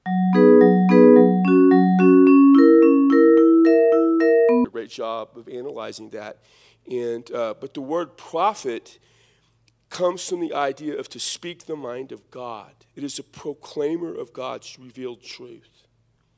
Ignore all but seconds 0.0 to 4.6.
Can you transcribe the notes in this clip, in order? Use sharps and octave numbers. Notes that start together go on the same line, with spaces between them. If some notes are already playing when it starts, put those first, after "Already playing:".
F#3
B3 D#4 G#4 B4
F#3
B3 D#4 G#4 B4
F#3
C#4 F#4
F#3
C#4 F#4
C#4
E4 A#4
C#4
E4 A#4
E4
A#4 E5
E4
A#4 E5
B3